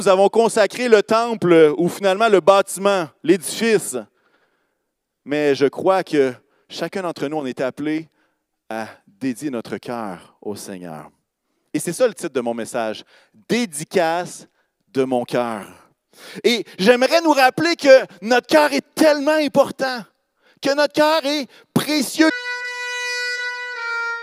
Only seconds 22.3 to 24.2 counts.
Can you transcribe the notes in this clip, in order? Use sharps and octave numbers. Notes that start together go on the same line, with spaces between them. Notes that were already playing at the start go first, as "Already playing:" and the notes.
Already playing: B4
B4
B4
A#4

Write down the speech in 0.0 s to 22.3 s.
nous avons consacré le temple, ou finalement le bâtiment, l'édifice, mais je crois que chacun d'entre nous, on est appelé à dédier notre cœur au Seigneur. Et c'est ça le titre de mon message, Dédicace de mon cœur. Et j'aimerais nous rappeler que notre cœur est tellement important que notre cœur est précieux.